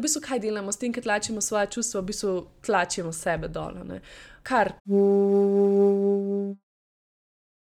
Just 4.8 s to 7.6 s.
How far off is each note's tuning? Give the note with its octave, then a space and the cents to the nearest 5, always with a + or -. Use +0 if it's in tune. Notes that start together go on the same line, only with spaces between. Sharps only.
G3 +30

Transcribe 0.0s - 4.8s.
v bistvu, kaj delamo s tem, ker tlačimo svoje čustva, v bistvu tlačimo sebe dol, kar